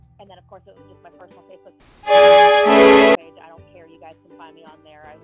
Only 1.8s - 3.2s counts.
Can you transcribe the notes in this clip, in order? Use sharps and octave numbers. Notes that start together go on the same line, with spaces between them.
G#4 D5 G#5
A3 C#4 G#4 B4 E5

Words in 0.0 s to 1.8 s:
and then, of course, it was just my personal Facebook